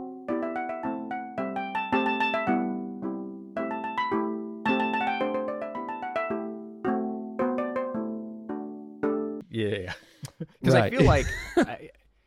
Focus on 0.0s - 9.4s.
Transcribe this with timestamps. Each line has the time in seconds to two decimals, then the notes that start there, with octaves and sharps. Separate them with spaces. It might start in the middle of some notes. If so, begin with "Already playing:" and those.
Already playing: C4 F#4
0.28 B3 E4 G4 D5
0.43 E5
0.56 F#5
0.69 E5
0.83 A3 C4 E4 A5
1.11 F#5
1.38 G3 C4 G4 E5
1.56 G5
1.75 A5
1.93 A3 C4 G4 A5
2.06 A5
2.20 A5
2.34 E5
2.47 G3 B3 E4 G4 F#5
3.02 G3 C4 E4 G4
3.56 A3 C4 E4 G4 E5
3.71 A5
3.84 A5
3.98 B5
4.12 A3 E4 G4
4.66 A3 C4 G4 A5
4.80 A5
4.94 A5
5.01 F#5
5.07 G5
5.20 A3 D4 G4 C5
5.34 C5
5.48 D5
5.62 E5
5.75 B3 E4 G4 B5
5.89 A5
6.03 F#5
6.16 E5
6.30 A3 E4 G4
6.85 A3 C4 F#4
7.39 B3 F#4 C5
7.58 D5
7.76 C5
7.95 A3 E4 G4
8.49 A3 D4 F#4
9.03 A3 D4 G4 A4